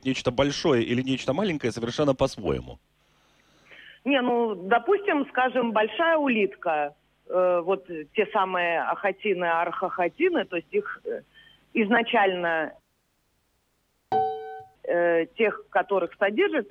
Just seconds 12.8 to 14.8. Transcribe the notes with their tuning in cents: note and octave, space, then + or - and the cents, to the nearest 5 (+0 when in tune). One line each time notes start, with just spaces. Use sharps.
A4 +0 F#5 +45